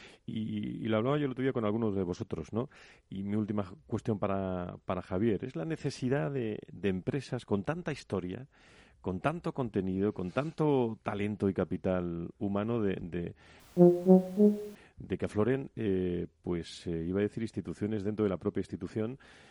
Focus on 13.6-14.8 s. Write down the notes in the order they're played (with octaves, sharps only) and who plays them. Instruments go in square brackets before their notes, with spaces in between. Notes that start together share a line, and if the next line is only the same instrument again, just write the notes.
[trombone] F3
F#3
G#3